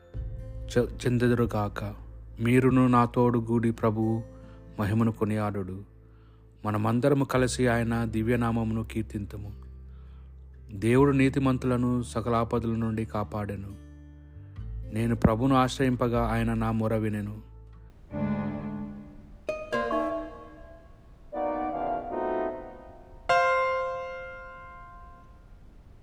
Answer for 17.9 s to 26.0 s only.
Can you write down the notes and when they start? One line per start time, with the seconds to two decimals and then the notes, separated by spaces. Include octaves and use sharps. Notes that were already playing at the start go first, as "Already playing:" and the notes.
18.10 D2 G#2 G#3 D4
19.49 D#5
19.73 A#3 A#4 C5 D5
19.91 D#4 E5 C#6
21.33 A#3 B3 D#4 F#4 D5
21.72 E2 B2 D#3 C#4 F5
22.10 A3 B3 C4 D#4 F4 F#4
23.29 C5 F5